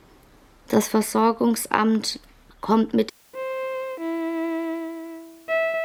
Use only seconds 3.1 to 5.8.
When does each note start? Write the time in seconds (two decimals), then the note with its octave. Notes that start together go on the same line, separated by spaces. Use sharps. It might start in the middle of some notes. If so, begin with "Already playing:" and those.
3.35 C5
4.00 E4
5.48 E5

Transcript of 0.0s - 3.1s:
Das Versorgungsamt kommt mit